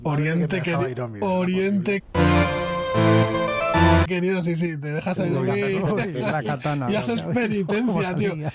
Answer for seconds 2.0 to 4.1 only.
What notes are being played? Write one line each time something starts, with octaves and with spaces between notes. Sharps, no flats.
F2 D3 F3 B4
C5
D5
C5
A2 E3
C5
D5
E5
F2 E3 A5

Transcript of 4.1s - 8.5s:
querido, sí, sí, te dejas a Uy, Hiromi Uy, la katana. y haces ¿Cómo penitencia, tío.